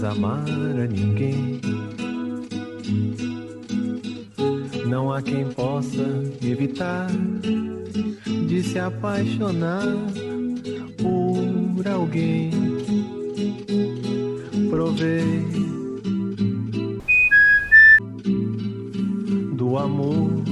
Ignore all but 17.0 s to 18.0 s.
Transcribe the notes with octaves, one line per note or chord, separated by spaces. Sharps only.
D#7
G#6
A6